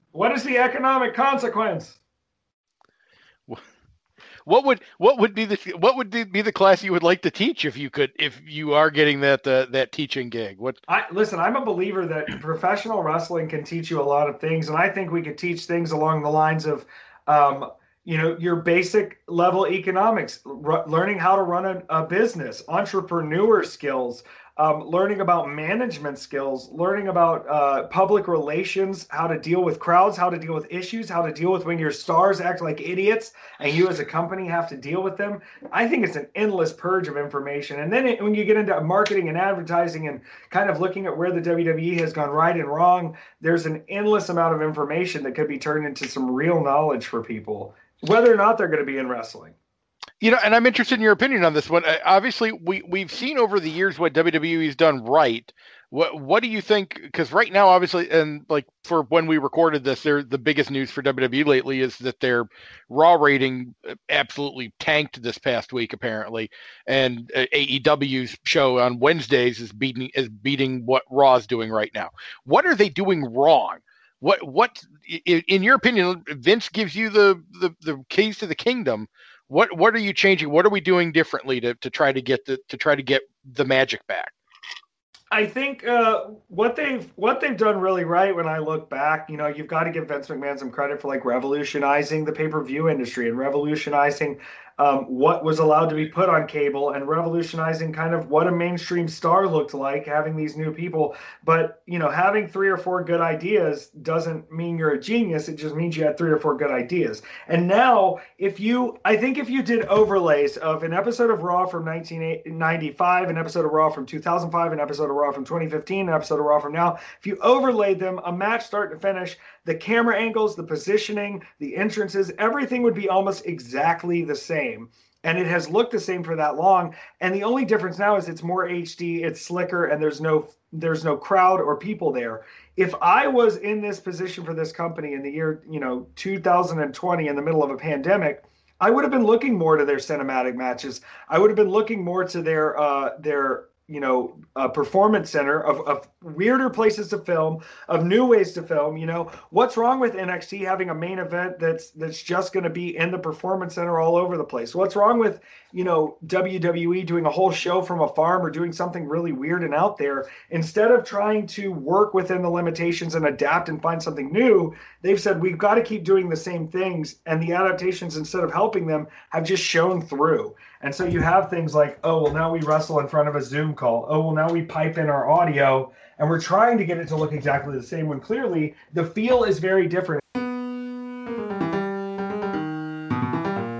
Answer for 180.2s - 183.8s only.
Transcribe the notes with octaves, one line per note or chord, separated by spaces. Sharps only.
B3
A#3
G#3
G3
E3
G3
G3
G#3
G3
D#3
B2
B2
E3
G3
A#2